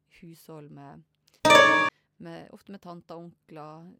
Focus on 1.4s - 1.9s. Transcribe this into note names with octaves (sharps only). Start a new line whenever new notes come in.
D#4
D5
C#5